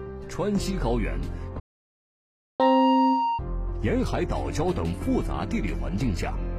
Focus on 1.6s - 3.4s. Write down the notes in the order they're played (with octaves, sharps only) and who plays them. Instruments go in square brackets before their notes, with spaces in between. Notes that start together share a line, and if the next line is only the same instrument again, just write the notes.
[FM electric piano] C4 [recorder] A#5